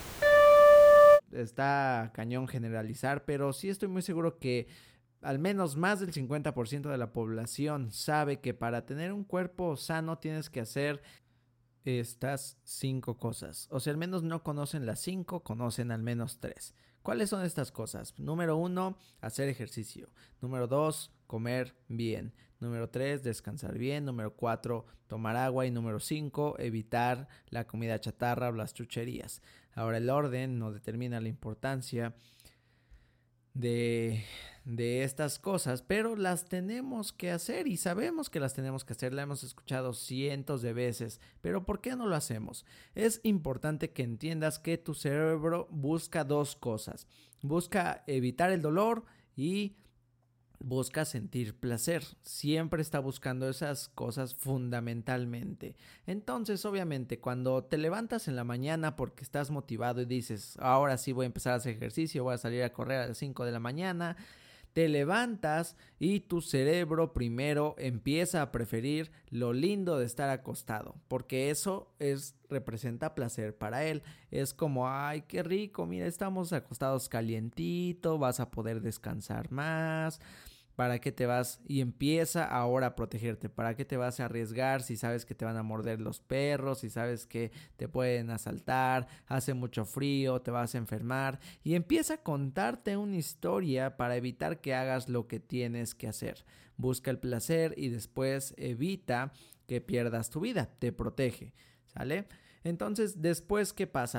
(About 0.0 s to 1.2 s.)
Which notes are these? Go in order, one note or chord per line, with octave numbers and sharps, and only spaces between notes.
D5